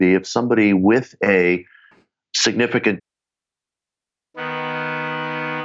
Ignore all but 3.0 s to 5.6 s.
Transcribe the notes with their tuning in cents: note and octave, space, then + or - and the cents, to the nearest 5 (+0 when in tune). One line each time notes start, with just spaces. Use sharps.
D#3 +0 B3 +0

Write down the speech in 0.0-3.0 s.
be if somebody with a significant